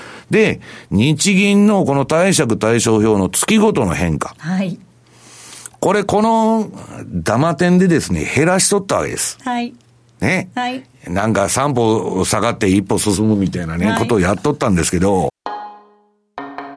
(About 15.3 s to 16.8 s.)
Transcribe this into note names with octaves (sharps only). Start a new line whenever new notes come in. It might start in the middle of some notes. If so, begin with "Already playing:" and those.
G#3
C#3
C#3